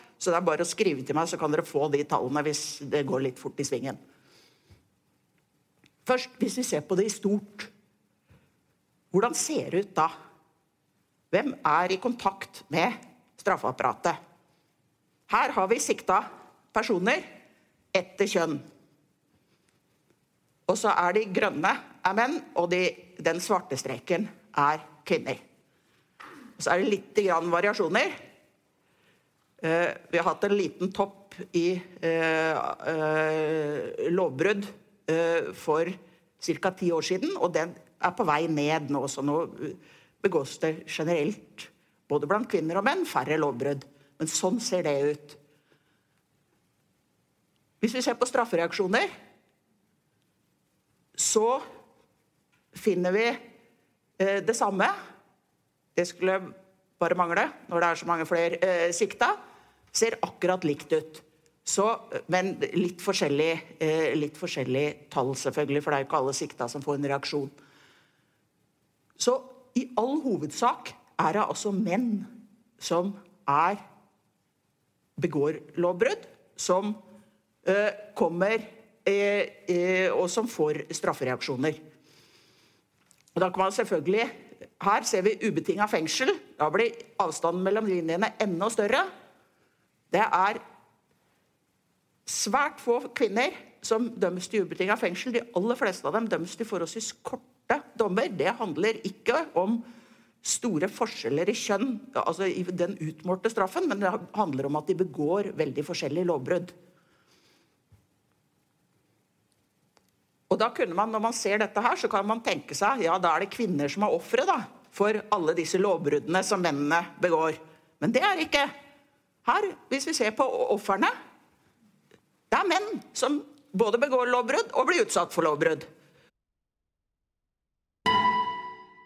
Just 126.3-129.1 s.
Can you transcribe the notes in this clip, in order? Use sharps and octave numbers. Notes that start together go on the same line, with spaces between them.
B5